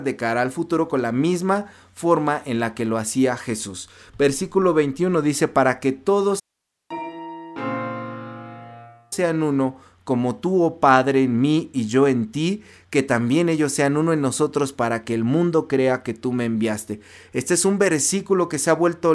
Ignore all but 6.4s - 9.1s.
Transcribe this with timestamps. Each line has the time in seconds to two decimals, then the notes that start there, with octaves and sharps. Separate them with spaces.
6.90 E3 E5 A#5 D7
7.56 A#2 C#3 C4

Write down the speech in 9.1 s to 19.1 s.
sean uno, como tú, oh Padre, en mí y yo en ti, que también ellos sean uno en nosotros para que el mundo crea que tú me enviaste. Este es un versículo que se ha vuelto